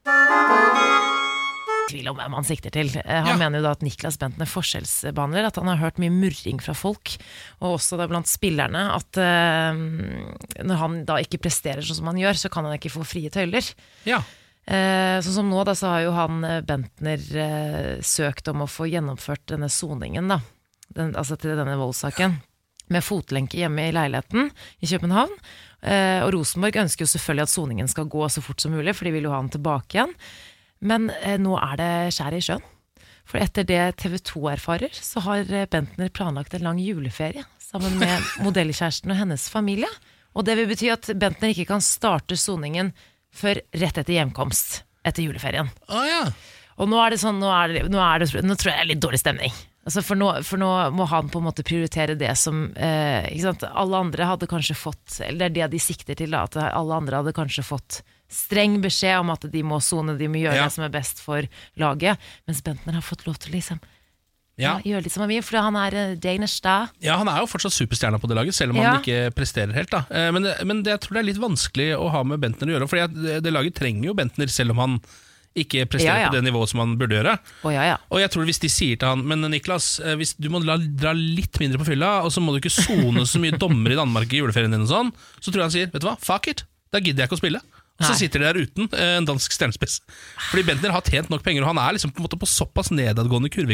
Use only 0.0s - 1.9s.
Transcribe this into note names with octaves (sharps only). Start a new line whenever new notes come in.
C#4 D5
D4 F4 G#4
A3 B3 F4 G#4
C#4 G#4 C#6 D#6
C#6
A4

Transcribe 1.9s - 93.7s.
tvil om hvem han sikter til. Eh, han Ja. mener jo da at Niklas Bentner forskjellsbehandler, at han har hørt mye murring fra folk, og også da blant spillerne, at uh, når han da ikke presterer sånn som han gjør, så kan han ikke få frie tøyler. Ja. Uh, sånn som nå, da, så har jo han Bentner uh, søkt om å få gjennomført denne soningen, da. Den, altså til denne voldssaken. Med fotlenke hjemme i leiligheten i København. Eh, og Rosenborg ønsker jo selvfølgelig at soningen skal gå så fort som mulig, for de vil jo ha han tilbake igjen. Men eh, nå er det skjær i sjøen. For etter det TV 2 erfarer, så har eh, Bentner planlagt en lang juleferie sammen med modellkjæresten og hennes familie. Og det vil bety at Bentner ikke kan starte soningen før rett etter hjemkomst etter juleferien. Oh, ja. Og nå er det sånn, nå, er det, nå, er det, nå tror jeg det er litt dårlig stemning. Altså for, nå, for nå må han på en måte prioritere det som eh? Alle andre hadde kanskje fått Eller det er det de sikter til, da, at alle andre hadde kanskje fått streng beskjed om at de må sone, de må gjøre Ja. det som er best for laget. Mens Bentner har fått lov til å liksom Ja. ja, gjøre litt som han vil, for han er eh, Danish da. ja, han er jo fortsatt superstjerna på det laget, selv om Ja. han ikke presterer helt. da Eh, Men, men det, jeg tror det er litt vanskelig å ha med Bentner å gjøre, for det, det laget trenger jo Bentner, selv om han ikke presterer Ja, ja. på det nivået som han burde gjøre. Oh, ja, ja. Og jeg tror Hvis de sier til han Men Niklas, eh, hvis du må la, dra litt mindre på fylla, og så må du ikke sone så mye dommer i Danmark i juleferien din, og sånn så tror jeg han sier Vet du hva, fuck it, da gidder jeg ikke å spille. Og så sitter de der uten eh, en dansk stjernespiss. Fordi Bentner har tjent nok penger, og han er liksom på, på såpass nedadgående kurve